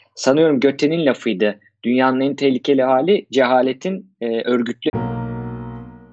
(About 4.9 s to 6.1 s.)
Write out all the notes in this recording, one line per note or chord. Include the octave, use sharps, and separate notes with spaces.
B1 B2 F#3 A#3